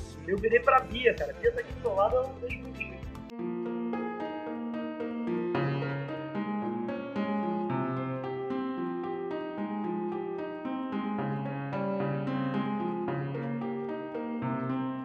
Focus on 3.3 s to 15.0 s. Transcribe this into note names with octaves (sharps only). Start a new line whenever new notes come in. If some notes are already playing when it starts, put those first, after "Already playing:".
Already playing: A#3
F3
A#3
G#4
D#4
A#3
D#4
A#3
F3
C#3
A#4
D#4
G#3
A#2
C#4
G#3
F3
C3
C5
G4
C4
F3
G4
D#4
G#3
F3
G4
D#4
C4
G#3
C#3
C#4
G3
C#3
C4
G#3
F3
C#3
A#3
G4
D#4
A#3
C3
C4